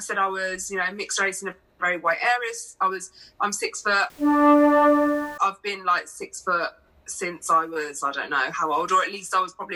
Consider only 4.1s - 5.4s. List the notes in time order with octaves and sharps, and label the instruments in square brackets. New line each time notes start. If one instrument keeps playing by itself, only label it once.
[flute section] D4 D5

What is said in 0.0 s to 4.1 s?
said, I was you know mixed race in a very white area. I was I'm six foot.